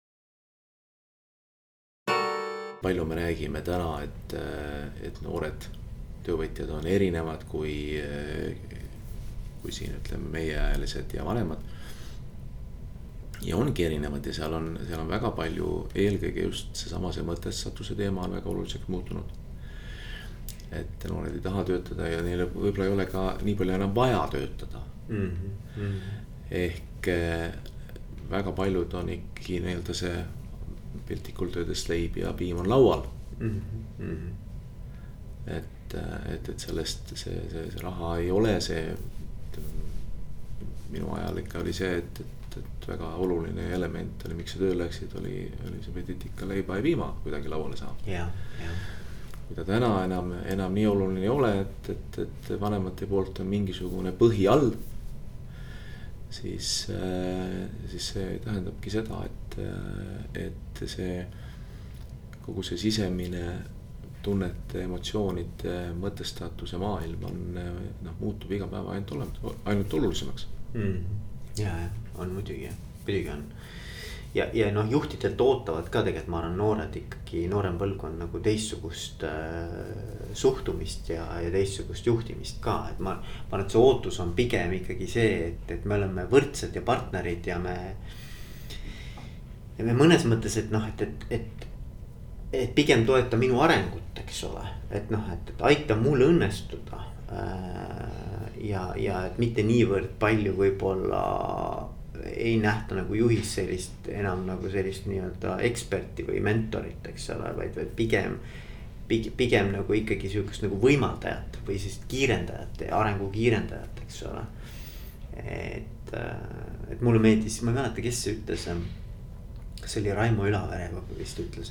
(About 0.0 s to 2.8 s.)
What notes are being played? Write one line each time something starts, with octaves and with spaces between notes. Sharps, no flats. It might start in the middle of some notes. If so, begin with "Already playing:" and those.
G3 F#4 A4 A#4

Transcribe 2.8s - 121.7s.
palju me räägime täna, et, et noored töövõtjad on erinevad kui, kui siin ütleme, meieajalised ja vanemad. ja ongi erinevad ja seal on, seal on väga palju, eelkõige just seesama see mõtestatuse teema on väga oluliseks muutunud et noored ei taha töötada ja neil võib-olla ei ole ka nii palju enam vaja töötada mm. -hmm. ehk eh, väga paljud on ikkagi nii-öelda see piltlikult öeldes leib ja piim on laual mm. -hmm. et, eh, et, et sellest see, see, see raha ei ole see. minu ajal ikka oli see, et, et, et väga oluline element oli, miks sa tööle läksid, oli, oli see pidid ikka leiba ja piima kuidagi lauale saama. jah, jah kui ta täna enam, enam nii oluline ei ole, et, et, et vanemate poolt on mingisugune põhi all. siis, äh, siis see tähendabki seda, et, et see kogu see sisemine tunnete, emotsioonide, mõtestatuse maailm on noh, muutub iga päev ainult olemas, ainult olulisemaks. Mm.. ja, ja on muidugi, muidugi on ja, ja noh, juhtidelt ootavad ka tegelikult, ma arvan, noored ikkagi, noorem põlvkond nagu teistsugust äh, suhtumist ja, ja teistsugust juhtimist ka, et ma. ma arvan, et see ootus on pigem ikkagi see, et, et me oleme võrdsed ja partnerid ja me. ja me mõnes mõttes, et noh, et, et, et, et pigem toeta minu arengut, eks ole, et noh, et, et aita mul õnnestuda äh, ja, ja et mitte niivõrd palju võib-olla ei nähta nagu juhis sellist enam nagu sellist nii-öelda eksperti või mentorit, eks ole, vaid, vaid pigem. pigem, pigem nagu ikkagi sihukest nagu võimaldajat või siis kiirendajat ja arengu kiirendajat, eks ole. et, äh, et mulle meeldis, ma ei mäleta, kes see ütles. kas see oli Raimo Ülavere vist ütles,